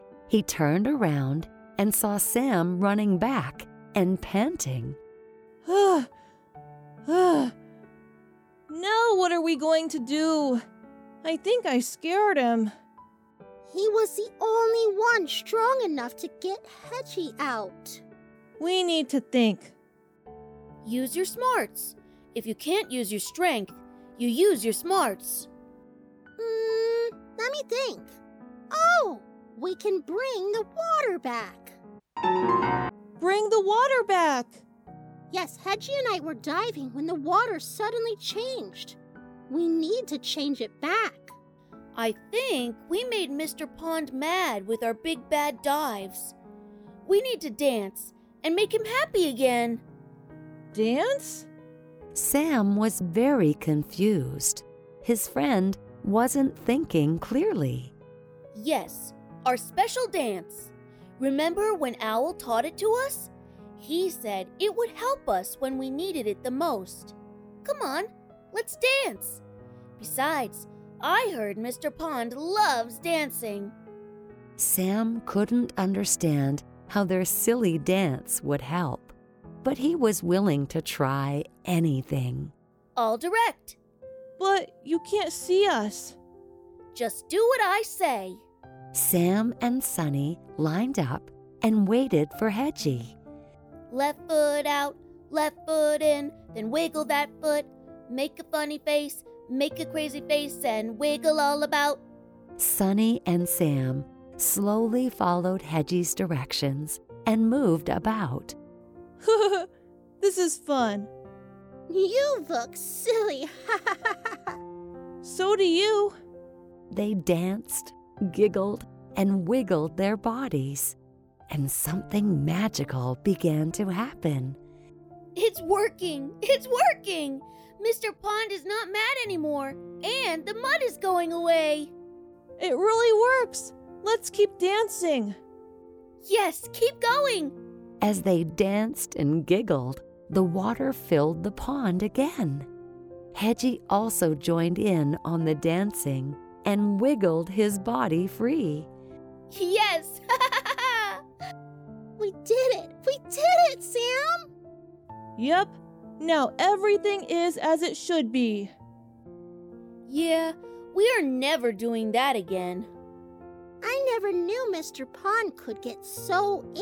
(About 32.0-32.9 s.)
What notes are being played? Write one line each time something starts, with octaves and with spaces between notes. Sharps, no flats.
A#5
F#3 A5
A#5
A#2
C6
C2 A#5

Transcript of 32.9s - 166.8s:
Bring the water back. Yes, Hedgy and I were diving when the water suddenly changed. We need to change it back. I think we made Mr. Pond mad with our big bad dives. We need to dance and make him happy again. Dance? Sam was very confused. His friend wasn't thinking clearly. Yes, our special dance. Remember when Owl taught it to us? He said it would help us when we needed it the most. Come on, let's dance. Besides, I heard Mr. Pond loves dancing. Sam couldn't understand how their silly dance would help, but he was willing to try anything. All direct. But you can't see us. Just do what I say. Sam and Sunny lined up and waited for Hedgy. Left foot out, left foot in, then wiggle that foot. Make a funny face, make a crazy face, and wiggle all about. Sunny and Sam slowly followed Hedgy's directions and moved about. this is fun. You look silly. So do you. They danced, giggled, and wiggled their bodies, and something magical began to happen. It's working! It's working! Mr. Pond is not mad anymore, and the mud is going away. It really works. Let's keep dancing. Yes, keep going. As they danced and giggled, the water filled the pond again. Hedgy also joined in on the dancing and wiggled his body free. Yes! we did it! We did it, Sam! Yep. Now everything is as it should be. yeah, we are never doing that again. I never knew Mr. Pond could get so